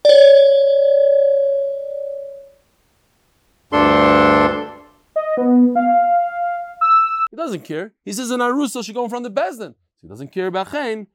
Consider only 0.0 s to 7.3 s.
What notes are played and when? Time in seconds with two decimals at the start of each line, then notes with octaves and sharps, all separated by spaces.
0.05 C#5 D5
3.72 D2 G2 D4 A4 C6
5.16 D#5
5.37 B3
5.76 F5
6.81 E6